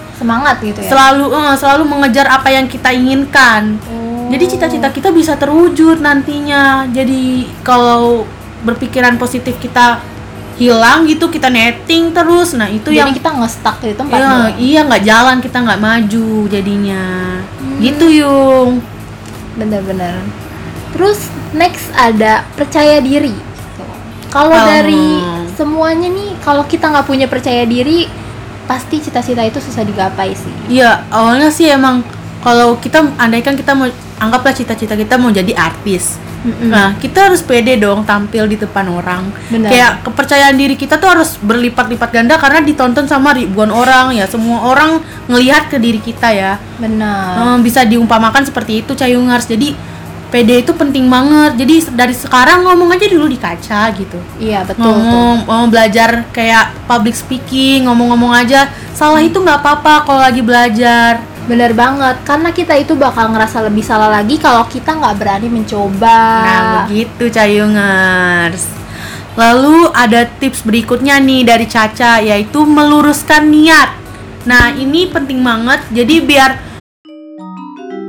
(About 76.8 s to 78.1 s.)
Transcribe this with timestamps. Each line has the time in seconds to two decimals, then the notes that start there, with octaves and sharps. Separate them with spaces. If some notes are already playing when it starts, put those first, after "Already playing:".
77.05 D#4 D5
77.38 F#3 A#5 D#6
77.57 C4 D4 A#5 B5
77.76 C4 F#4 G4 F5
77.90 G3 E4 G4